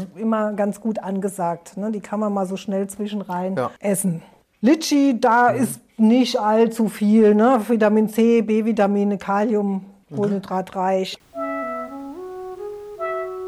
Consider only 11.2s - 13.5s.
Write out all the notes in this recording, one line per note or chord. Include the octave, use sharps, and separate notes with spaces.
C#4 E5
B3
C#4
F#4
G#4
F#4 E5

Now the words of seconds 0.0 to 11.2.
immer ganz gut angesagt. Ne? Die kann man mal so schnell zwischenrein Ja. essen. Litschi, da ist nicht allzu viel. Ne? Vitamin C, B-Vitamine, Kalium, kohlenhydratreich.